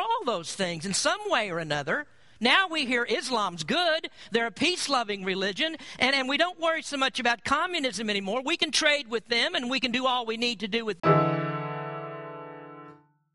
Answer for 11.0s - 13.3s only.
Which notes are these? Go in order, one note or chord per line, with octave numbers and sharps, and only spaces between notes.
D3 E3 G#3 E4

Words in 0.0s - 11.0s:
all those things in some way or another. Now we hear Islam's good. They're a peace loving religion. And, and we don't worry so much about communism anymore. We can trade with them and we can do all we need to do with